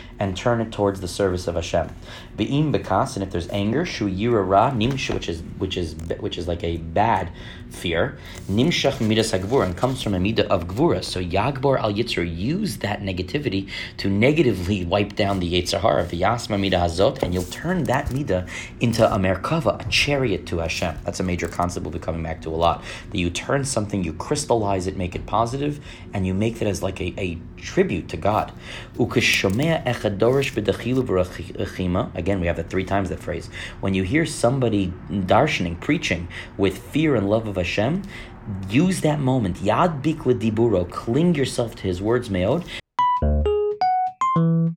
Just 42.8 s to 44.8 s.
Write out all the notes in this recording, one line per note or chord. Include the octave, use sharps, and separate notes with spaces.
B5
D2
G#4
F#5
C6
E3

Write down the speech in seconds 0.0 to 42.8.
and turn it towards the service of Hashem. Be'im bekas, and if there's anger, shu yira ra nimshu, which is which is which is like a bad fear. Nimshach midas hagvura and comes from a midah of gvura. So yagbor al yitzur use that negativity to negatively wipe down the the yasma midah hazot, and you'll turn that midah into a merkava, a chariot to Hashem. That's a major concept we'll be coming back to a lot. That you turn something, you crystallize it, make it positive, and you make it as like a, a tribute to God. Again, we have that three times that phrase. When you hear somebody darshaning, preaching with fear and love of Hashem, use that moment. Yad bikla diburo. Cling yourself to his words, meod.